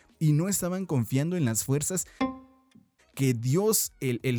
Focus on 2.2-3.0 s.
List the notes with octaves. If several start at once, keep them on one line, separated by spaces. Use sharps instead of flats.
C4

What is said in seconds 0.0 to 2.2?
y no estaban confiando en las fuerzas